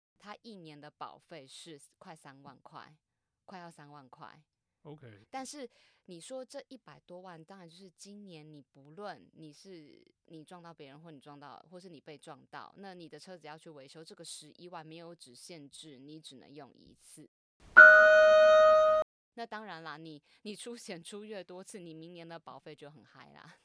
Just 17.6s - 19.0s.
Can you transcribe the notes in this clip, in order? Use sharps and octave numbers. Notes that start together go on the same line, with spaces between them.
D#5 F6 F#6